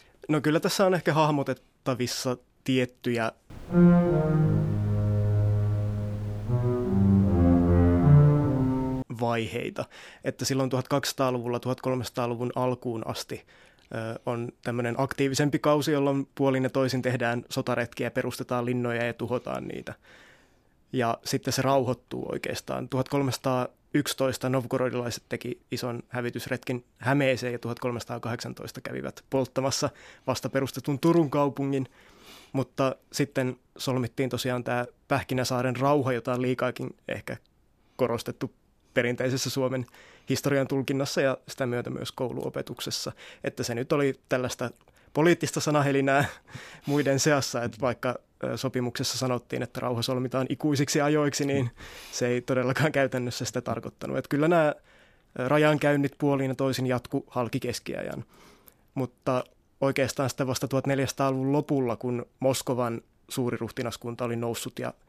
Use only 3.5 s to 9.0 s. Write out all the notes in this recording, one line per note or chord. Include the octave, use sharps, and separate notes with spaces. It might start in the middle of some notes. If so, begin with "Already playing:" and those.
F3
D#3
G#2
B2
G2
F2
F2
D3
C3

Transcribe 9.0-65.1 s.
vaiheita. Että silloin 1200-luvulla, 1300-luvun alkuun asti on tämmöinen aktiivisempi kausi, jolloin puolin ja toisin tehdään sotaretkiä, perustetaan linnoja ja tuhotaan niitä. Ja sitten se rauhoittuu oikeastaan. 1311 novgorodilaiset teki ison hävitysretkin Hämeeseen ja 1318 kävivät polttamassa vasta perustetun Turun kaupungin. Mutta sitten solmittiin tosiaan tämä Pähkinäsaaren rauha, jota on liikaakin ehkä korostettu perinteisessä Suomen historian tulkinnassa ja sitä myötä myös kouluopetuksessa. Että se nyt oli tällaista poliittista sanahelinää muiden seassa, että vaikka sopimuksessa sanottiin, että rauha solmitaan ikuisiksi ajoiksi, niin se ei todellakaan käytännössä sitä tarkoittanut. Että kyllä nämä rajankäynnit puoliin ja toisin jatku halki keskiajan. Mutta oikeastaan sitten vasta 1400-luvun lopulla, kun Moskovan suuriruhtinaskunta oli noussut ja